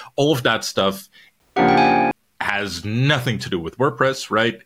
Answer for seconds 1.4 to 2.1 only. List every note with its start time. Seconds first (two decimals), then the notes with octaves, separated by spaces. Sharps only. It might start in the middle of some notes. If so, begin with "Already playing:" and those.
1.56 C#3 F3 A#3 D4 G4 F#5
1.68 G5
1.77 G#5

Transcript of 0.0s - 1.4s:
All of that stuff